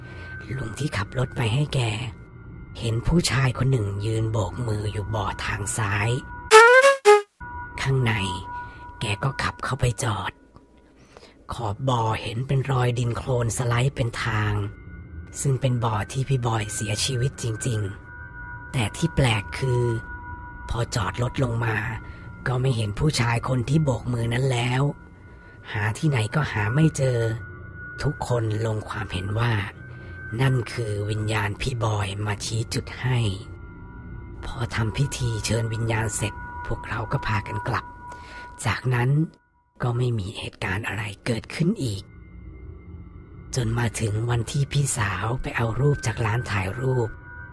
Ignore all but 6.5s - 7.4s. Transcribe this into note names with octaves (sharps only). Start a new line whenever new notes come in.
A4
A#4
B4
C5
C#5
G#4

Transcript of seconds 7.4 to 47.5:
ข้างในแกก็ขับเข้าไปจอดขอบบ่อเห็นเป็นรอยดินโคลนสไลด์เป็นทางซึ่งเป็นบ่อที่พี่บอยเสียชีวิตจริงๆ แต่ที่แปลกคือพอจอดรถลงมาก็ไม่เห็นผู้ชายคนที่โบกมือนั้นแล้วหาที่ไหนก็หาไม่เจอทุกคนลงความเห็นว่านั่นคือวิญญาณพี่บอยมาชี้จุดให้พอทำพิธีเชิญวิญญาณเสร็จพวกเราก็พากันกลับจากนั้นก็ไม่มีเหตุการณ์อะไรเกิดขึ้นอีกจนมาถึงวันที่พี่สาวไปเอารูปจากร้านถ่ายรูป